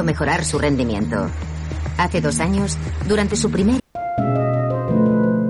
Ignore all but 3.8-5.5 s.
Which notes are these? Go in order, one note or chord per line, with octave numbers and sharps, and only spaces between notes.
F5
B2 G#3 C#4 E5
D#5
D#5
C5
D3 F3 A3 D4 B4
B4
C5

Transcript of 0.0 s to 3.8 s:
mejorar su rendimiento. Hace dos años, durante su primer